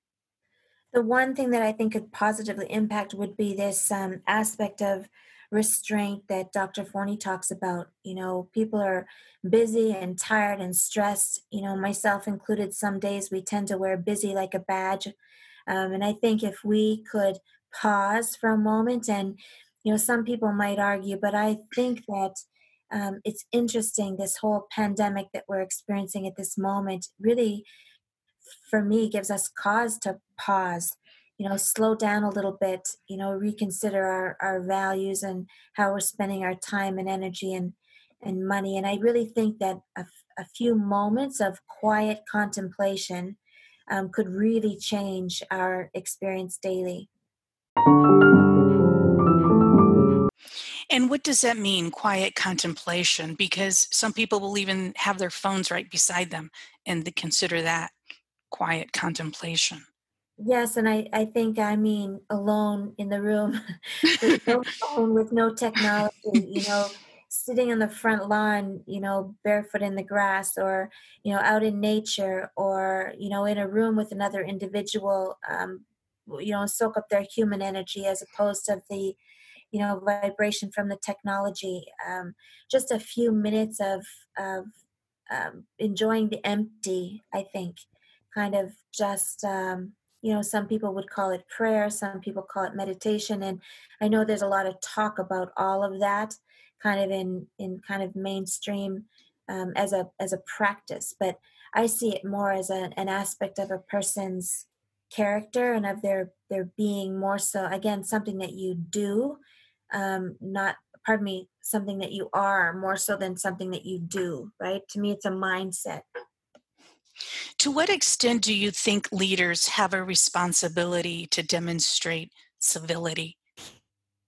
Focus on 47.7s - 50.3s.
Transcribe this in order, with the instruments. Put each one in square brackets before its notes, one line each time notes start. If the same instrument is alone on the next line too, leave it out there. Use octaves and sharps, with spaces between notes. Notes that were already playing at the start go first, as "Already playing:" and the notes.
[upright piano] A#5
D3 C#6
G3 E6
F6
G2
F6
C#3
F3
F2
D6
E3 E6
D6
A3
E6
G2
D6
C#3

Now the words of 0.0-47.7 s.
The one thing that I think could positively impact would be this um, aspect of restraint that Dr. Forni talks about. You know, people are busy and tired and stressed. You know, myself included, some days we tend to wear busy like a badge. Um, and I think if we could pause for a moment, and, you know, some people might argue, but I think that um, it's interesting this whole pandemic that we're experiencing at this moment really for me gives us cause to pause you know slow down a little bit you know reconsider our, our values and how we're spending our time and energy and and money. And i really think that a, few moments of quiet contemplation um, could really change our experience daily